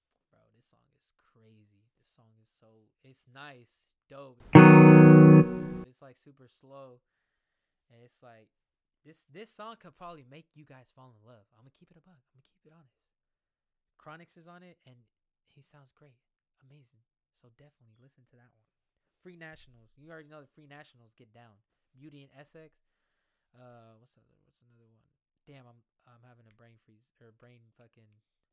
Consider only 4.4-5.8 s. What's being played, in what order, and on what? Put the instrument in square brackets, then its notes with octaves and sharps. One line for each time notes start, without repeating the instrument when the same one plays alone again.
[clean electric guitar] D#3 F#3 B3